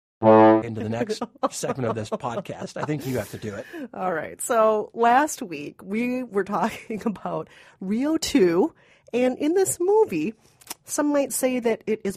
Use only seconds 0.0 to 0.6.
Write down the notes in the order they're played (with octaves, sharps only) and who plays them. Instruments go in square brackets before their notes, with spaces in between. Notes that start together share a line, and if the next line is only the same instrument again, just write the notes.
[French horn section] A2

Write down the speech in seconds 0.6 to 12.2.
into the next segment of this podcast. I think you have to do it. All right. So last week we were talking about Rio 2, and in this movie, some might say that it is